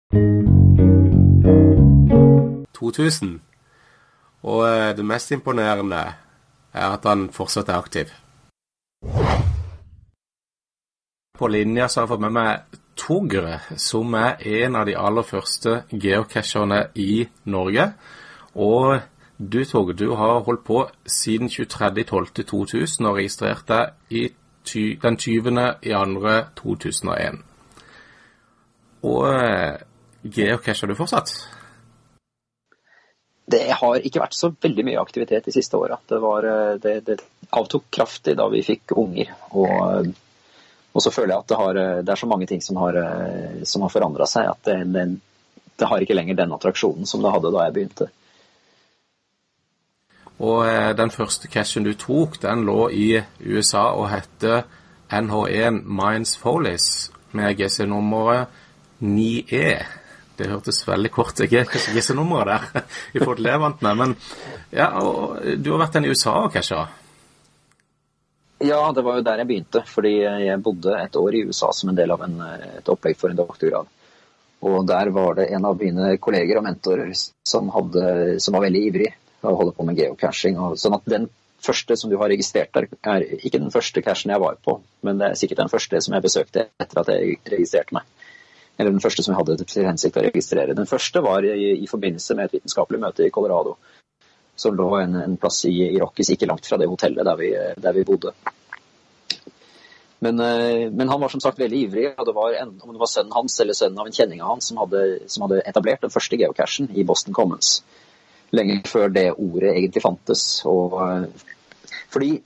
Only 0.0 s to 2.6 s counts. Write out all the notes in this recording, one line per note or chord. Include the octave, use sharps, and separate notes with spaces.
G#2 G#3
F#1
F#2 D#3
F#1
F#2 D#3
C#2
C#3 A#3 C#4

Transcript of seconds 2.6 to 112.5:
2000. Og eh, det mest imponerende er at han fortsatt er aktiv. På linja så har jeg fått med meg Togre, som er en av de aller første geocacherne i Norge. Og du, Torge, du har holdt på siden 23.12.2000 og registrert deg i ty den 20. i 2001. Og eh, geocacher du fortsatt? Det har ikke vært så veldig mye aktivitet de siste åra. Det, eh, det, det avtok kraftig da vi fikk unger. Og, og så føler jeg at det, har, det er så mange ting som har, som har forandra seg, at det, det har ikke lenger den attraksjonen som det hadde da jeg begynte. Og eh, den første cashen du tok, den lå i USA og hette NH1 Mines Folies med GC-nummeret 9E. Det hørtes veldig kort ut. GC-nummeret der i forhold til det jeg vant med. Men ja, du har vært den i USA og casha? Ja, det var jo der jeg begynte. Fordi jeg bodde et år i USA som en del av en, et opplegg for en doktorgrad. Og der var det en av mine kolleger og mentorer som, hadde, som var veldig ivrig og holder på med geocaching. Og, sånn at den første som du har registrert der, er ikke den første cashen jeg var på, men det er sikkert den første som jeg besøkte etter at jeg registrerte meg. Eller den første som jeg hadde til hensikt å registrere. Den første var i, i forbindelse med et vitenskapelig møte i Colorado. Som lå en, en plass i, i Rockies, ikke langt fra det hotellet der vi, der vi bodde. Men, men, han var som sagt veldig ivrig, og det var en, om det var sønnen hans eller sønnen av en kjenning av han som hadde, som hadde etablert den første geocachen i Boston Commons lenge før det ordet egentlig fantes. Og, fordi